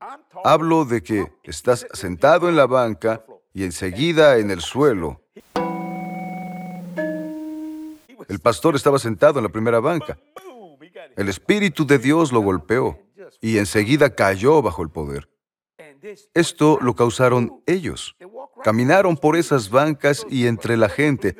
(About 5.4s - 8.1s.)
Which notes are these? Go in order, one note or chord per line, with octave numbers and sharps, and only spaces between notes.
E3 F3 G3 C#4 C5 F#5 B5
D#4 E4 D#5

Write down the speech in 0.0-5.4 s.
Hablo de que estás sentado en la banca y enseguida en el suelo.